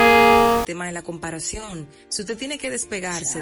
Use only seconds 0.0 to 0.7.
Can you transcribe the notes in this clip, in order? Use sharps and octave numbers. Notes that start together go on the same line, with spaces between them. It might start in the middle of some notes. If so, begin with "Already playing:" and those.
Already playing: A#3 G#4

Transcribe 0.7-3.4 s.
tema de la comparación. Si usted tiene que despegarse